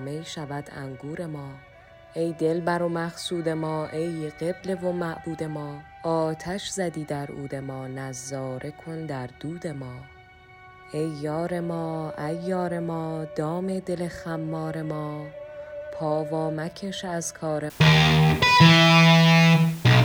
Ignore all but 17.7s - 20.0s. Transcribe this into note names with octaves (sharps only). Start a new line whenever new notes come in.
D#2
B4
E3
B1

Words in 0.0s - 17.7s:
می شود انگور ما. ای دلبر و مقصود ما ای قبله و معبود ما. آتش زدی در عود ما نظاره کن در دود ما. ای یار ما ای یار ما دام دل خمار ما پاوا مکش از کار